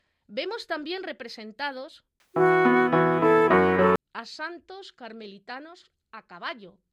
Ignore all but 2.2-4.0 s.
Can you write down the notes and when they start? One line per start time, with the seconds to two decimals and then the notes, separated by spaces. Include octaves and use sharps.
2.36 E3 F#4
2.65 B3
2.93 E3 F#4
3.21 E4 A4
3.50 F#2 F#4
3.79 F#3 A4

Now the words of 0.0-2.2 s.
vemos también representados